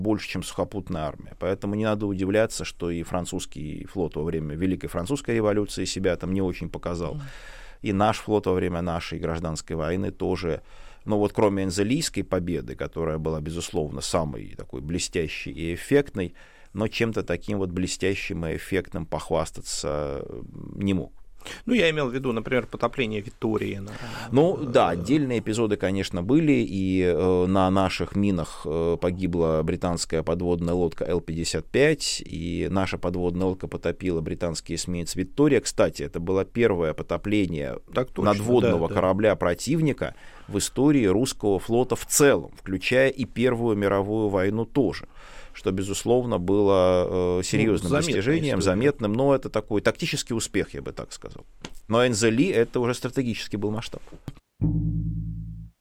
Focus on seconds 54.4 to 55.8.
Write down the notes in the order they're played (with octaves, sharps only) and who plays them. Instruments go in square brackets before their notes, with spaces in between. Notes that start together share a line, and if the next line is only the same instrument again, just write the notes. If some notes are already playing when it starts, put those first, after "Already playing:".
[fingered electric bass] A1 D#3 D4